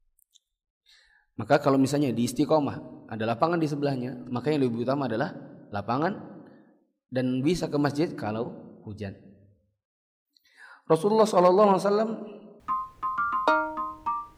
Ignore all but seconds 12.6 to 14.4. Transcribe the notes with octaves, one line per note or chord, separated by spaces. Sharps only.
C6 D#6
C6 D#6
D6 F6
C6 D#6
D#4 D6 F6
C6 D#6
A#5 D6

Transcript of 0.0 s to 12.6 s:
Maka kalau misalnya di istiqomah ada lapangan di sebelahnya, maka yang lebih utama adalah lapangan dan bisa ke masjid kalau hujan. Rasulullah SAW